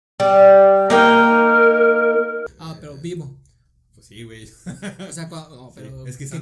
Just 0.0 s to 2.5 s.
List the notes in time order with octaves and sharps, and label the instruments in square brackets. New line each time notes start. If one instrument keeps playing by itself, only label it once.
[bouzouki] G3
[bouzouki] A#3 D#4 G5 [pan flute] A#4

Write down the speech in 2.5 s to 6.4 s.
Ah, eh, pero vivo. Pues sí, güey. O sea, Sí, es que es ¿qué antes.